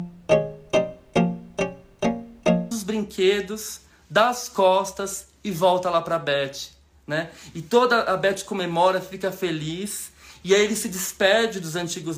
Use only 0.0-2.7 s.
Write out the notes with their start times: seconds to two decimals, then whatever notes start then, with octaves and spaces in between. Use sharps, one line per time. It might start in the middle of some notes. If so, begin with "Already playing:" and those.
Already playing: F3
0.30 D#3 G#3 C#4 G4 C#5
0.74 G3 C4 D#4 G4 C5
1.16 F3 A#3 C#4 G4 A#4
1.59 G3 C#4 G4
2.03 G3 A#3 C#4
2.46 F3 A#3 D#4 A#4 C#5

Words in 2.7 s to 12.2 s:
os brinquedos, dá as costas e volta lá para Beth né? E toda a Beth comemora, fica feliz, e aí ele se despede dos antigos